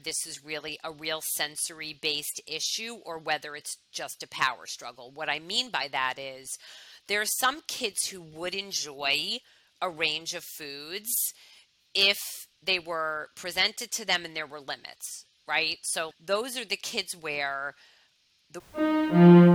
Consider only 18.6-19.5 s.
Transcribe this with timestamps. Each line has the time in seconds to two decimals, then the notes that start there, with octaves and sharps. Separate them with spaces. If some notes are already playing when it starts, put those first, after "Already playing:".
18.76 D#4
19.13 F3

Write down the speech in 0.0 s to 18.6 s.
this is really a real sensory based issue or whether it's just a power struggle. What I mean by that is there are some kids who would enjoy a range of foods if they were presented to them and there were limits, right? So those are the kids where the